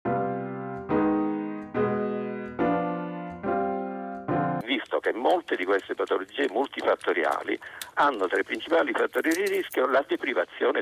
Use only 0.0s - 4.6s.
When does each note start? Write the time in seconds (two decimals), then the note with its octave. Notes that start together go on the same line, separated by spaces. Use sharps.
0.05 C3 G3 B3 F4
0.89 D#3 G#3 B3 D#4
1.74 B2 G#3 B3
2.59 F3 B3 D4 F4
3.43 G3 C4 F4
4.28 D3 F3 C4 F4